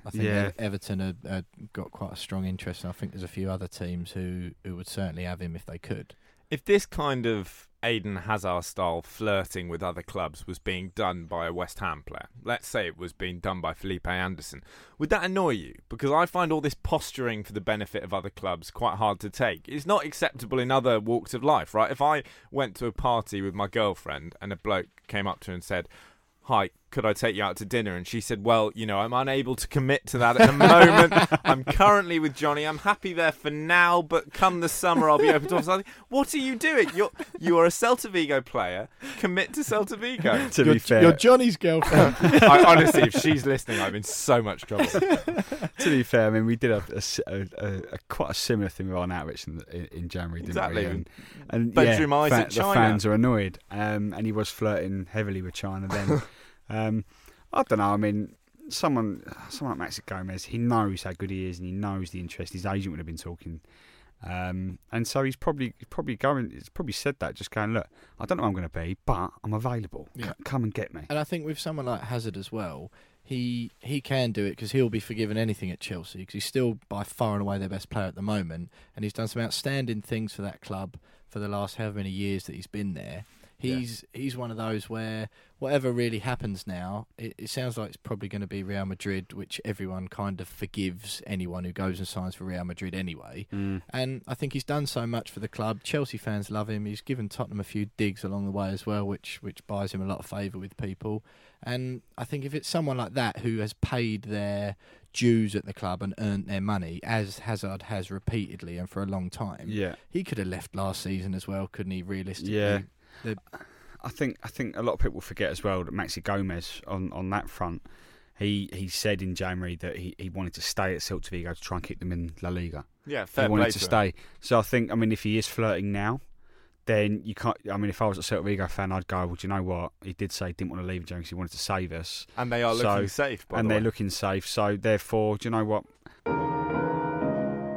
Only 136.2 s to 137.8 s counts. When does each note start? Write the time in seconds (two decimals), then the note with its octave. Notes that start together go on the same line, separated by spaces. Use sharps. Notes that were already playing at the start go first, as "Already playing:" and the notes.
136.26 D#2 C#3 E3 A#4
136.70 A#4
136.73 D#2 C#3 E3 B4
137.21 C#2 C#3 G#3 D#5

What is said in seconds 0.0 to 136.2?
I think yeah. Everton had, had got quite a strong interest, and I think there's a few other teams who, who would certainly have him if they could. If this kind of Eden Hazard style flirting with other clubs was being done by a West Ham player, let's say it was being done by Felipe Anderson, would that annoy you? Because I find all this posturing for the benefit of other clubs quite hard to take. It's not acceptable in other walks of life, right? If I went to a party with my girlfriend and a bloke came up to her and said, はい。Could I take you out to dinner? And she said, Well, you know, I'm unable to commit to that at the moment. I'm currently with Johnny. I'm happy there for now, but come the summer, I'll be open to something. What are you doing? You're you are a Celta Vigo player. Commit to Celta Vigo. To you're, be fair, you're Johnny's girlfriend. I, honestly, if she's listening, I'm in so much trouble. to be fair, I mean, we did a, a s- a- a- a quite a similar thing with Arnautovic in, in, in January, didn't Exactly. we? And, and Bedroom yeah, eyes fa- at the fans are annoyed, um, and he was flirting heavily with China then. Um, I don't know. I mean, someone, someone like Maxi Gomez, he knows how good he is, and he knows the interest. His agent would have been talking. Um, and so he's probably probably going. He's probably said that, just going, look, I don't know where I'm going to be, but I'm available. C- come and get me. And I think with someone like Hazard as well, he he can do it because he'll be forgiven anything at Chelsea because he's still by far and away their best player at the moment, and he's done some outstanding things for that club for the last however many years that he's been there. He's he's one of those where whatever really happens now, it, it sounds like it's probably going to be Real Madrid, which everyone kind of forgives anyone who goes and signs for Real Madrid anyway. Mm. And I think he's done so much for the club. Chelsea fans love him. He's given Tottenham a few digs along the way as well, which which buys him a lot of favour with people. And I think if it's someone like that who has paid their dues at the club and earned their money, as Hazard has repeatedly and for a long time, Yeah. he could have left last season as well, couldn't he? Realistically, Yeah. The- I think I think a lot of people forget as well that Maxi Gomez on, on that front, he, he said in January that he, he wanted to stay at Celta Vigo to try and keep them in La Liga. Yeah, fair he wanted to to him. stay. So I think I mean if he is flirting now, then you can't. I mean if I was a Celta Vigo fan, I'd go. Well, do you know what? He did say he didn't want to leave James. He wanted to save us, And they are So- looking safe, by and the they're way. looking safe. So therefore, do you know what?